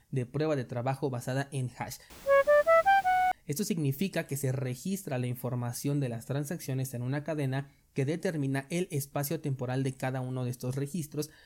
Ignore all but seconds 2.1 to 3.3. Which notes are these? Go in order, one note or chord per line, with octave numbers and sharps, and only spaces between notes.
C#5
D5
E5
G5
F#5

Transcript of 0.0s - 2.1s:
de prueba de trabajo basada en hash.